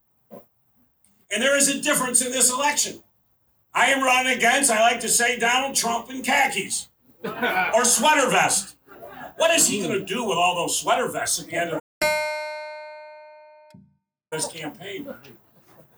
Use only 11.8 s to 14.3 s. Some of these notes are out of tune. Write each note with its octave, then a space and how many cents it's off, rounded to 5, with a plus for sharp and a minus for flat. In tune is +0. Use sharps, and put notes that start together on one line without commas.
D#4 -40